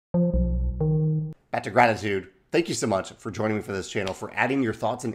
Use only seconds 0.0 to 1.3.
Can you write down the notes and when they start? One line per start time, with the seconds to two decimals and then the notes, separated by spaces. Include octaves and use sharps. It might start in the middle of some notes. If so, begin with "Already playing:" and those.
0.14 F3
0.34 B1
0.81 D#3